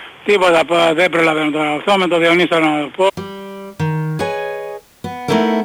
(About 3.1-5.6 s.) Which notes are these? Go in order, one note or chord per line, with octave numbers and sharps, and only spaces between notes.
G3
D#3
G#4 B4 C#5 D#5 G#5
B3
A3 B3 D#4 E4 A4 A#4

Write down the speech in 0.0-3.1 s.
Τίποτα, πα- δεν προλαβαίνω τώρα αυτό. Με το Διονύση θέλω να πω.